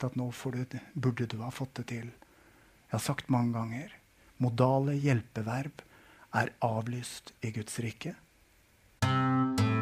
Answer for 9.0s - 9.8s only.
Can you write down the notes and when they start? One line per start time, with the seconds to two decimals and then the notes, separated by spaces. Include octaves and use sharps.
9.02 C3
9.58 A2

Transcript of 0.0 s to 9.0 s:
at nå du, burde du ha fått det til. Jeg har sagt mange ganger modale hjelpeverb er avlyst i Guds rike.